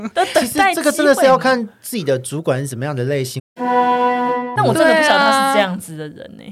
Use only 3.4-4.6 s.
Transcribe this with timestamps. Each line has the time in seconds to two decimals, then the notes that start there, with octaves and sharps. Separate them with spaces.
3.60 B3 B4